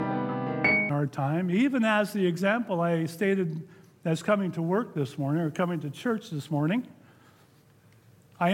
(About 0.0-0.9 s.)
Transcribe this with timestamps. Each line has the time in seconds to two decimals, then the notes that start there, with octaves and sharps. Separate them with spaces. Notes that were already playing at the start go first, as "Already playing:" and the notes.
Already playing: C3 D#3 G3 B3
0.11 B3
0.29 C3
0.46 D#3
0.64 G#3 C#7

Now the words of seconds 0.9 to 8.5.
our time, even as the example I stated as coming to work this morning or coming to church this morning, I